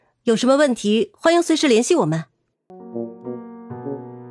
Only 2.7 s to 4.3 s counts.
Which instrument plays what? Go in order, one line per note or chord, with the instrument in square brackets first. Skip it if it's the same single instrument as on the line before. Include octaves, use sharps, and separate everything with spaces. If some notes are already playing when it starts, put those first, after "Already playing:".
Already playing: [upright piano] F#3
A#3
[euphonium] A#2
[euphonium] B2 [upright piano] A#3
[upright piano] B2
[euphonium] C#3